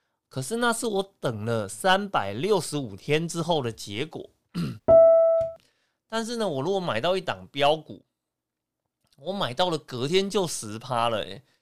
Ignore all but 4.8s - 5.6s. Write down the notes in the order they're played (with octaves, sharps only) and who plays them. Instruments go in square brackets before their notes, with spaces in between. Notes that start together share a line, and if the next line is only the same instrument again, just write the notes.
[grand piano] E5